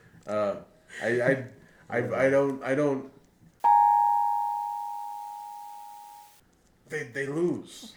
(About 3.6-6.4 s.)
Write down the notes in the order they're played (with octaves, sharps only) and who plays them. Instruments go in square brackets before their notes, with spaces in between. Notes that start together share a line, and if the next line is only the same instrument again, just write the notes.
[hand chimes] G#5 A#5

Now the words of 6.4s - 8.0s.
They, they lose.